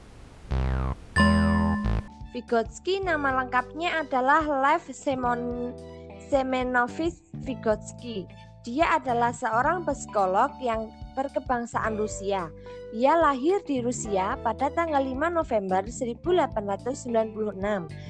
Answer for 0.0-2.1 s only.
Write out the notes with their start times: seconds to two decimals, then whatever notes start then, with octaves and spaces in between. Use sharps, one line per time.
0.51 C2
1.16 E2 G#3 C6 A6
1.85 A1